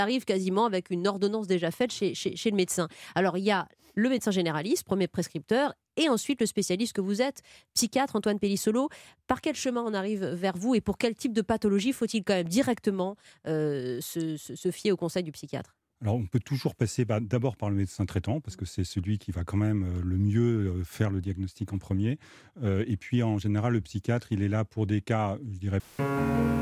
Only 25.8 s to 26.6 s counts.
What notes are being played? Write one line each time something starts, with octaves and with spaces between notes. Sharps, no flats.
C#3
D#2
A#3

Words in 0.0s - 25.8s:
arrivent quasiment avec une ordonnance déjà faite chez, le médecin. Alors, il y a le médecin généraliste, premier prescripteur, et ensuite le spécialiste que vous êtes, psychiatre Antoine Pellissolo. Par quel chemin on arrive vers vous et pour quel type de pathologie faut-il quand même directement se fier au conseil du psychiatre? Alors, on peut toujours passer d'abord par le médecin traitant, parce que c'est celui qui va quand même euh, le mieux euh, faire le diagnostic en premier. Euh, et puis, en général, le psychiatre, il est là pour des cas, je dirais,